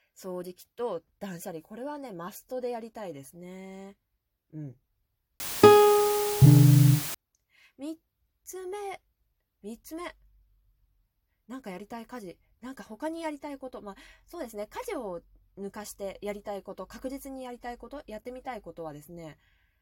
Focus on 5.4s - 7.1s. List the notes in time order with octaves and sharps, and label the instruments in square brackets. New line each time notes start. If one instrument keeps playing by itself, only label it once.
[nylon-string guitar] G#4
[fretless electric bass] C3 D#3 D4